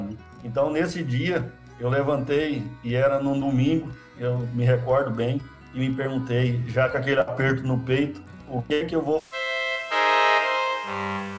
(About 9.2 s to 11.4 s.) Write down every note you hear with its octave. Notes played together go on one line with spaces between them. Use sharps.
C5 E5
D#4 G#4 A#4 C5 D#5 E5
C5
G2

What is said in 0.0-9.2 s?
Né? Então nesse dia eu levantei e era num domingo, eu me recordo bem, e me perguntei, já com aquele aperto no peito, o que é que eu vou